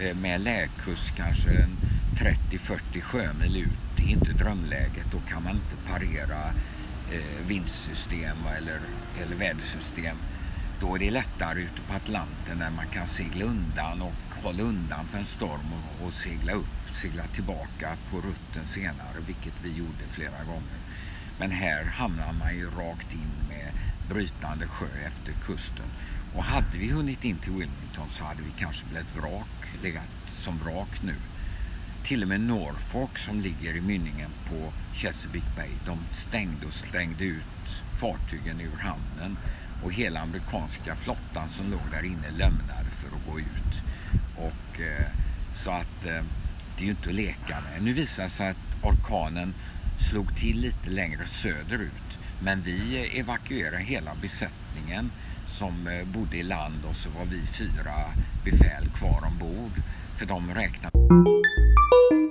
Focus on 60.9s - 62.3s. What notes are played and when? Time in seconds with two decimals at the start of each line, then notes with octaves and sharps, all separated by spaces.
60.95 B1
61.10 F3
61.26 G#4
61.44 A6
61.57 A1
61.77 D6
61.92 B4
62.11 D#4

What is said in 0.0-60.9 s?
eh, med lägkust kanske 30-40 sjömil ut, det är inte drömläget. Då kan man inte parera eh, vindsystem eller, eller vädersystem. Då är det lättare ute på Atlanten när man kan segla undan och hålla undan för en storm och, och segla upp segla tillbaka på rutten senare, vilket vi gjorde flera gånger. Men här hamnar man ju rakt in med brytande sjö efter kusten. Och hade vi hunnit in till Wilmington så hade vi kanske blivit vrak, legat som vrak nu. Till och med Norfolk som ligger i mynningen på Chesapeake Bay, de stängde och slängde ut fartygen ur hamnen och hela amerikanska flottan som låg där inne lämnade för att gå ut. Och eh, så att eh, är ju inte att leka med. Nu visar det sig att orkanen slog till lite längre söderut. Men vi eh, evakuerade hela besättningen som eh, bodde i land och så var vi fyra befäl kvar ombord. För de räknar